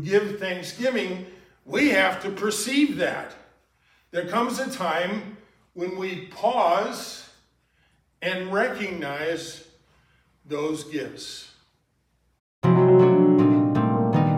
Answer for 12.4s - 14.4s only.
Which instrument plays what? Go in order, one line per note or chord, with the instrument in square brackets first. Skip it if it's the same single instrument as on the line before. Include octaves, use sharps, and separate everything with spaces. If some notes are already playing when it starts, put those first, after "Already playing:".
[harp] C3 F3 G#3 C4 E4 [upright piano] F#3
[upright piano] F#3
F#3
[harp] F#3 A3 D4 F#4
A#2 G3 C4 D#4
[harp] A#2 G3 C4 [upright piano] A3
[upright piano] A#3
[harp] D#3 G3 A#3 D#4 [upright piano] B3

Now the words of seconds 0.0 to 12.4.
give thanksgiving, we have to perceive that. There comes a time when we pause and recognize those gifts.